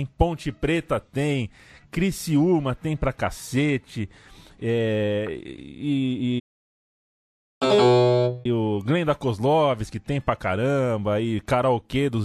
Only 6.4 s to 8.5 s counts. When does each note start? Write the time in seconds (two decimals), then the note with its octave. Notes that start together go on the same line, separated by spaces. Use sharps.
7.62 C3
7.70 G#3
7.79 B2